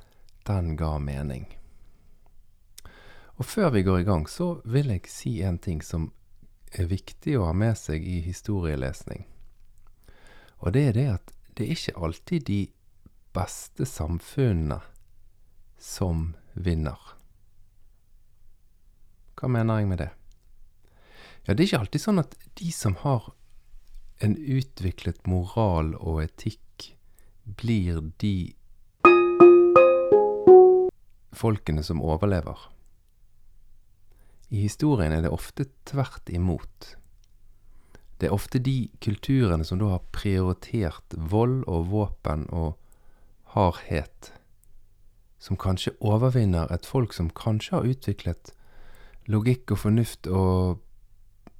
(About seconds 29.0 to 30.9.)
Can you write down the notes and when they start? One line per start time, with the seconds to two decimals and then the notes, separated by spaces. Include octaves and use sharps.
29.05 F4 D#6
29.40 F4 D#6
29.76 C5 D#6
30.12 G#4
30.47 F#4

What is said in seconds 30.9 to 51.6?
folkene som overlever. I historien er det ofte tvert imot. Det er ofte de kulturene som da har prioritert vold og våpen og hardhet, som kanskje overvinner et folk som kanskje har utviklet logikk og fornuft og